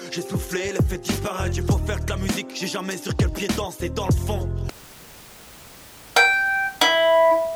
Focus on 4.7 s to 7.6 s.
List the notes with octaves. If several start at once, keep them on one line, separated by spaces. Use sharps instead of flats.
G5
E4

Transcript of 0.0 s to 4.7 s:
J'ai soufflé, les fait disparaître. J'ai beau faire de la musique, j'ai jamais sur quel pied danser dans le fond.